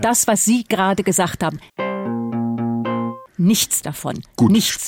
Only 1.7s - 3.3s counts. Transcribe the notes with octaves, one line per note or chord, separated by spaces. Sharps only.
G3 C5
A#2
A#2
A#2
A#2 C5